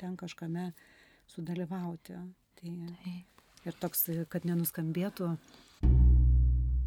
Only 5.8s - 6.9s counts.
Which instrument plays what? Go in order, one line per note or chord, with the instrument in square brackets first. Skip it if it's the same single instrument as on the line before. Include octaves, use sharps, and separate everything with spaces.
[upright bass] B1 C#3